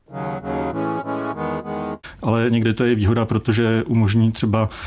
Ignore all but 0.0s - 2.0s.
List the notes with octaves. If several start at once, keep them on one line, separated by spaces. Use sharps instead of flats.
D#2 C#3 F#3
D#2 C#3 F#3
A2 E3 G#3 C#4
A2 E3 G#3 C#4
E2 D#3 G#3 B3
E2 D#3 G#3 B3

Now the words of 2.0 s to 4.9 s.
ale někdy to je výhoda, protože umožní třeba